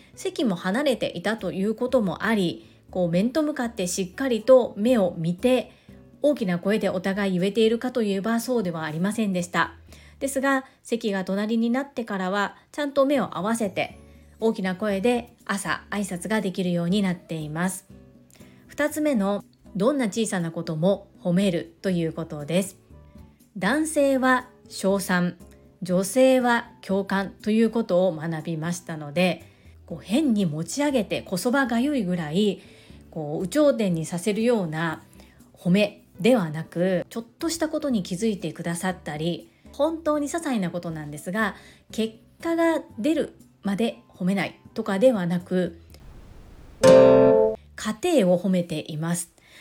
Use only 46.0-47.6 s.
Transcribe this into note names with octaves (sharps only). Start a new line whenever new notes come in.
C3 G3 A3 C5